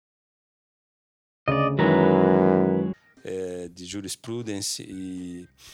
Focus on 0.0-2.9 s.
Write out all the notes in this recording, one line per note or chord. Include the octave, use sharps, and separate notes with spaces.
D2 C#3 D5 D#5
F#2 D#3 E3 F#3 G#3 B4 A#5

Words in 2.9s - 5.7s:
é, de jurisprudência e